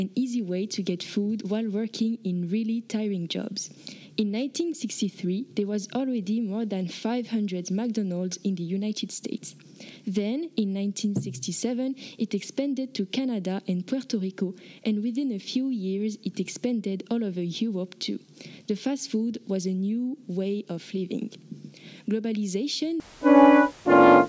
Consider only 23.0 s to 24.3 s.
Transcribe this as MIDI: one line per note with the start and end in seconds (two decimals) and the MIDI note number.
23.24 23.63 61
23.24 23.63 62
23.24 23.63 71
23.87 24.20 45
23.87 24.20 51
23.87 24.20 59
23.87 24.20 61
23.87 24.20 62
23.87 24.20 65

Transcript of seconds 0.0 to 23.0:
and easy way to get food while working in really tiring jobs. In 1963, there was already more than 500 McDonald's in the United States. Then, in 1967, it expanded to Canada and Puerto Rico, and within a few years, it expanded all over Europe too. The fast food was a new way of living. Globalization